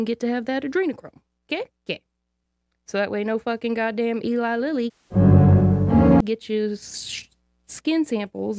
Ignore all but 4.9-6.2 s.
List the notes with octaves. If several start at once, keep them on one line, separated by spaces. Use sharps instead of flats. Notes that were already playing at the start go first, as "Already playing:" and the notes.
G1 F#2 D3 F#3
D#2 D3 F3 A#3 C#4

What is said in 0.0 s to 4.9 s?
get to have that adrenochrome. Okay? Okay. So that way no fucking goddamn Eli Lilly